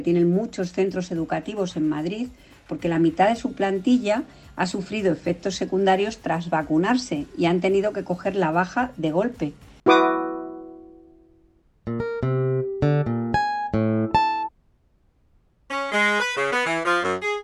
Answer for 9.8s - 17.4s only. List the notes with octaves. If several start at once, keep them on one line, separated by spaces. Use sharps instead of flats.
E4 F#4 B4 D6 D#6
A#2
A#4
C3
D3
A#2
G#5
A2
A5
C#4
G#3
B4
C#3
B3
E3
F3
F#2
G#4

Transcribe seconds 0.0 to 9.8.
tienen muchos centros educativos en Madrid porque la mitad de su plantilla ha sufrido efectos secundarios tras vacunarse y han tenido que coger la baja de golpe.